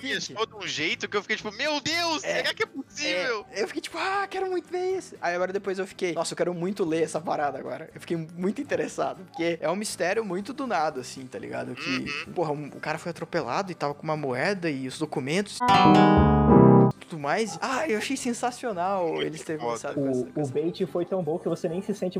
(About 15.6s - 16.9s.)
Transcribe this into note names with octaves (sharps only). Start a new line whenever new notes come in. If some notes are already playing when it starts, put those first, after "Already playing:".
Already playing: B3
G3
F#3
D#3 G3
G#3
D2
C3 E3 G3 A#3